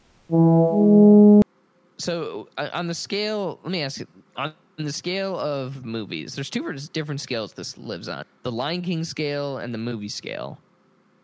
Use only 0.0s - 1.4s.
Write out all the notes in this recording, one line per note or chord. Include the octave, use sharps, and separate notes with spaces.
E3
G#3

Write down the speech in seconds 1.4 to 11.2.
so uh, on the scale, let me ask you: on the scale of movies, there's two different scales this lives on: the Lion King scale and the movie scale.